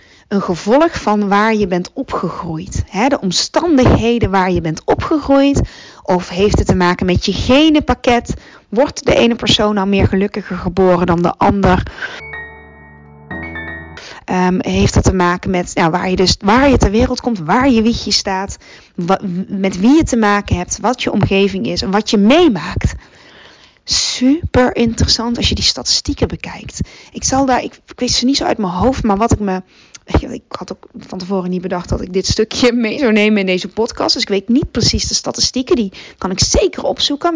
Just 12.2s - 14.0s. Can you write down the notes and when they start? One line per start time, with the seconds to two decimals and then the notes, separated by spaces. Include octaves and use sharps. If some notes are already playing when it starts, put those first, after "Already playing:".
Already playing: D2 C#7
12.33 A#6
13.30 E2 E3 A#6
13.43 C#7
13.55 A6
13.68 A#6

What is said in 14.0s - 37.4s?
Um, heeft dat te maken met waar, je dus, waar je ter wereld komt, waar je wiegje staat, met wie je te maken hebt, wat je omgeving is en wat je meemaakt. Super interessant als je die statistieken bekijkt. Ik zal daar, ik, ik weet ze niet zo uit mijn hoofd, maar wat ik me ik had ook van tevoren niet bedacht dat ik dit stukje mee zou nemen in deze podcast. Dus ik weet niet precies de statistieken. Die kan ik zeker opzoeken.